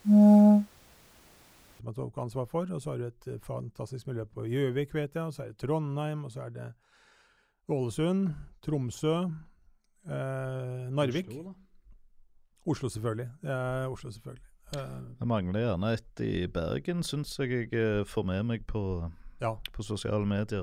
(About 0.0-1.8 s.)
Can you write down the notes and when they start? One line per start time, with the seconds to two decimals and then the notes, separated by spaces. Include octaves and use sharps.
0.06 G#3